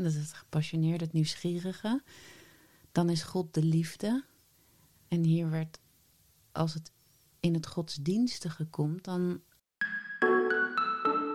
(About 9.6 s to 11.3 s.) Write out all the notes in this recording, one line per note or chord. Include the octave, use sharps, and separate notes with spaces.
G#6
B3 F#4 A4 G#6
F#6
E6
D4 A4 E6